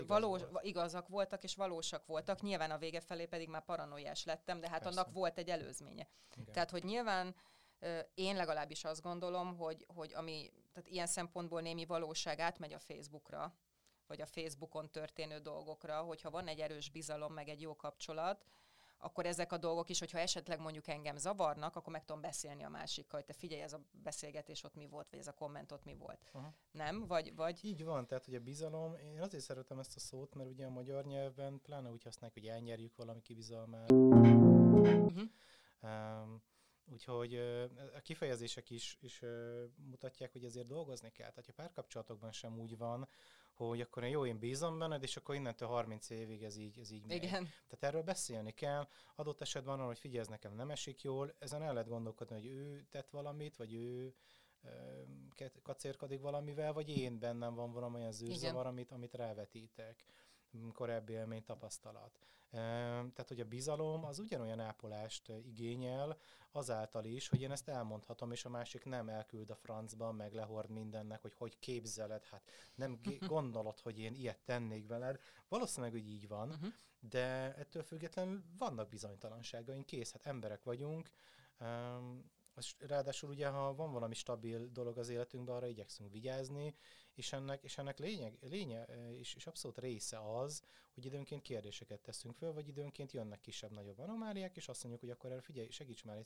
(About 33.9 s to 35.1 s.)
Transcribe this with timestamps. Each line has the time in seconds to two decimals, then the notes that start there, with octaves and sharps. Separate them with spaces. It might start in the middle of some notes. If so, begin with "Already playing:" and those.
Already playing: C3
34.12 A#2
34.42 F3
34.73 G#3